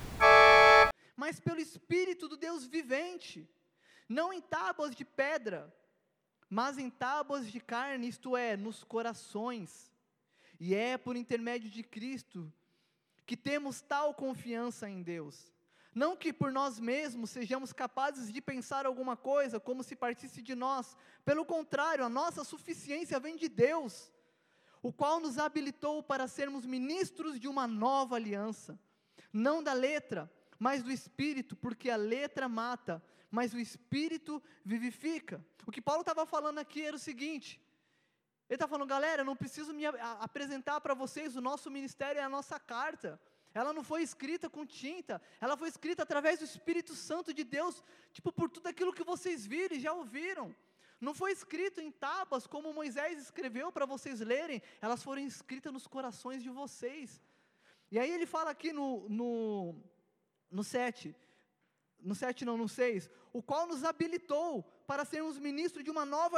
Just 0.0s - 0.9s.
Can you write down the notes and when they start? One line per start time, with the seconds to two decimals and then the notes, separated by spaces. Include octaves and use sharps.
0.21 A4 D5 E5 G#5 C#6 D6